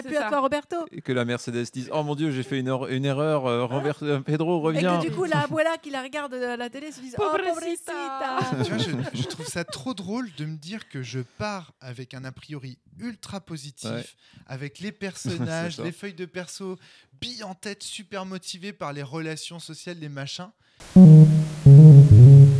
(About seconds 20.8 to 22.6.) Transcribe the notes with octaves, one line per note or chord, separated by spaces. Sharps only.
F#3
D#3
C#3
D#3
C#3
G#2
B2
C#3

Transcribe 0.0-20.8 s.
plus à toi, Roberto. Et que la Mercedes dise Oh mon dieu, j'ai fait une, er- une erreur, euh, Robert- euh, Pedro, Et reviens. que du coup, la abuela qui la regarde à la télé se dise Oh, Pobrecita. pobrecita Tu vois, je, je trouve ça trop drôle de me dire que je pars avec un a priori ultra positif, Ouais. avec les personnages, les feuilles de perso, bille en tête, super motivé par les relations sociales, les machins,